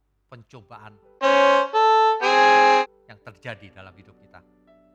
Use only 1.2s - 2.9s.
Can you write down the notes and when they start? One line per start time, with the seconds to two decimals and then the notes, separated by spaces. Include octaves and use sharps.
1.22 C#4 C5
1.74 A4
2.23 C4 G#4 G#5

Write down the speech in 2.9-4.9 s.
yang terjadi dalam hidup kita,